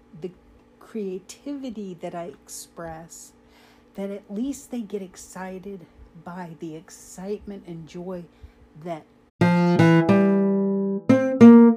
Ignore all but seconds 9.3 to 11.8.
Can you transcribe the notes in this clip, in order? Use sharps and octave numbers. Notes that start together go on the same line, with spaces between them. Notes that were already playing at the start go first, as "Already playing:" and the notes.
F3
E3
G3
C4
A#3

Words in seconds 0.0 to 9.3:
the creativity that I express, that at least they get excited by the excitement and joy that